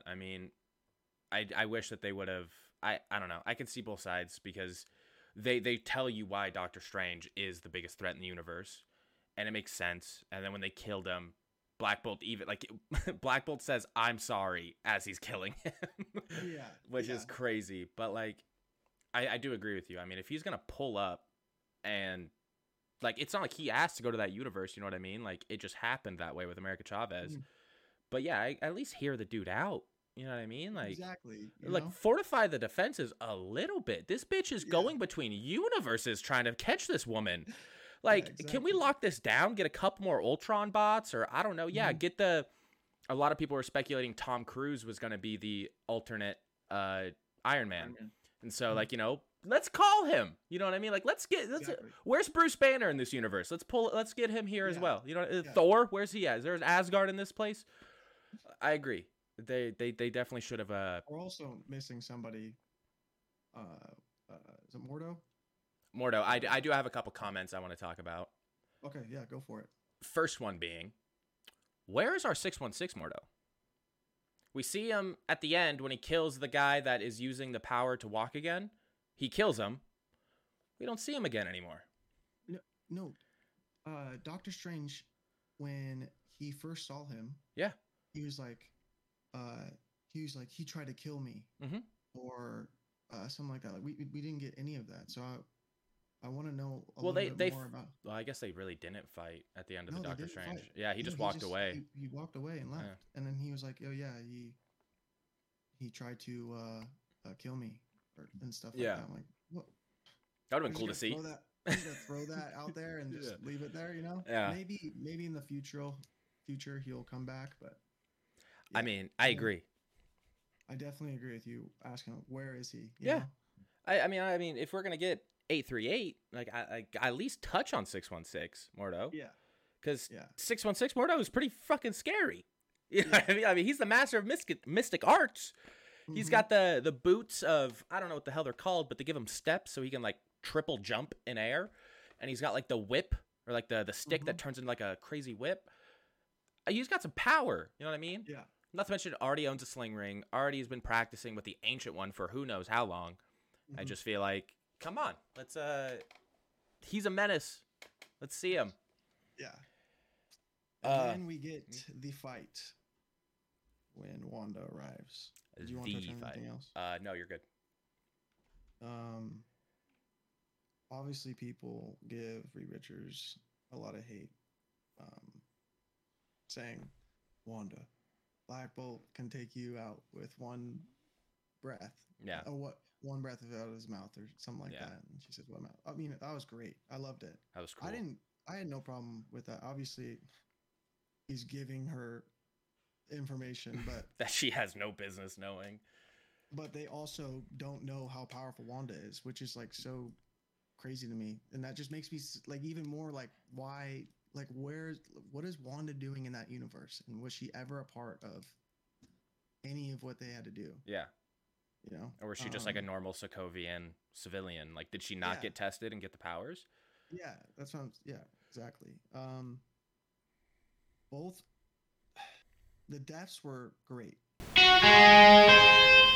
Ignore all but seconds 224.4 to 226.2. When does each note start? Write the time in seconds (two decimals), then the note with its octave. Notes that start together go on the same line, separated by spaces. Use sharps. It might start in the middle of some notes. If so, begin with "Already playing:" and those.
224.58 F#4
224.84 G#3
225.49 C5